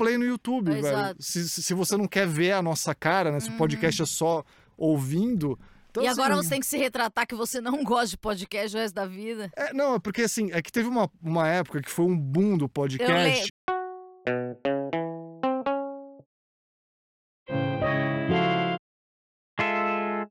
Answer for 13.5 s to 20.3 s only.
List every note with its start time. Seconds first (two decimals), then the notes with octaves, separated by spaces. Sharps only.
13.68 F#4
14.27 B2
14.65 C#3
14.93 E3
15.43 C4
15.66 C#4
17.49 A2 C#3 E3 C5 G5
17.82 G#2 C#3 E4 C#5 D#5
18.29 F3 F#4 A4 F5 C6
19.59 G#3 F4 A4 E5